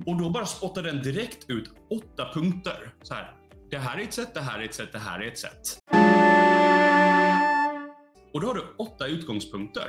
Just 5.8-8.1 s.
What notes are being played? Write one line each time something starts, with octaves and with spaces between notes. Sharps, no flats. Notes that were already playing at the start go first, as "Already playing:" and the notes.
F3 F#3 G#3 D4 A5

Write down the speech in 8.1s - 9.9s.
Och då har du åtta utgångspunkter.